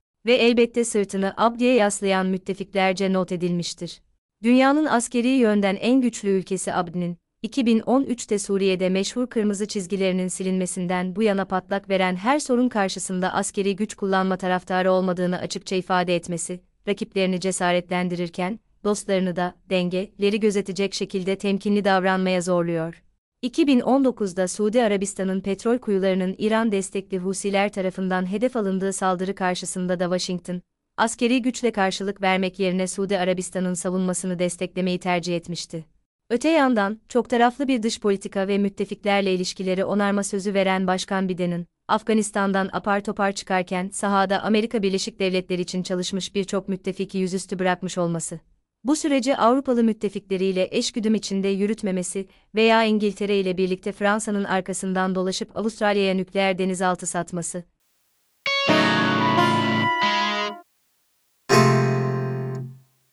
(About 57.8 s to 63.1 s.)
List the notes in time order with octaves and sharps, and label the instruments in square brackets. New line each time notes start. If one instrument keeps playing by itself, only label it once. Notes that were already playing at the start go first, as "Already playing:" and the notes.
[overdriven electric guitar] C#5
[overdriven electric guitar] A2 C#3 [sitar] F#3 A3 D#4
[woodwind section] B5
[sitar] F4
[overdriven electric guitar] G#3
[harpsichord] C3 F3 G#3 A3 G#4 A4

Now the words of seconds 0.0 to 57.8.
Ve elbette sırtını Abdi'ye yaslayan müttefiklerce not edilmiştir. Dünyanın askeri yönden en güçlü ülkesi Abdi'nin, 2013'te Suriye'de meşhur kırmızı çizgilerinin silinmesinden bu yana patlak veren her sorun karşısında askeri güç kullanma taraftarı olmadığını açıkça ifade etmesi, rakiplerini cesaretlendirirken, dostlarını da dengeleri gözetecek şekilde temkinli davranmaya zorluyor. 2019'da Suudi Arabistan'ın petrol kuyularının İran destekli Husiler tarafından hedef alındığı saldırı karşısında da Washington, askeri güçle karşılık vermek yerine Suudi Arabistan'ın savunmasını desteklemeyi tercih etmişti. Öte yandan, çok taraflı bir dış politika ve müttefiklerle ilişkileri onarma sözü veren Başkan Biden'ın, Afganistan'dan apar topar çıkarken sahada Amerika Birleşik Devletleri için çalışmış birçok müttefiki yüzüstü bırakmış olması. Bu süreci Avrupalı müttefikleriyle eşgüdüm içinde yürütmemesi veya İngiltere ile birlikte Fransa'nın arkasından dolaşıp Avustralya'ya nükleer denizaltı satması,